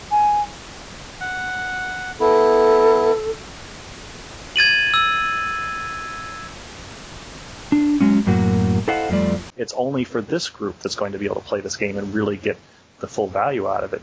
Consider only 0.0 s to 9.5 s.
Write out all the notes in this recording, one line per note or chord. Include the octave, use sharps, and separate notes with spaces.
G#5
F#5
B3 E4 A4
G#6 A6 D#7 F#7
E6
D4
F#3 G#3 C#4
F#2 A2 F#3 A#3 F#4
E4 A4 C5 D#5 F5 F#5
F2 F3 G3 A3 D5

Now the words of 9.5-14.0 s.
It's only for this group that's going to be able to play this game and really get the full value out of it.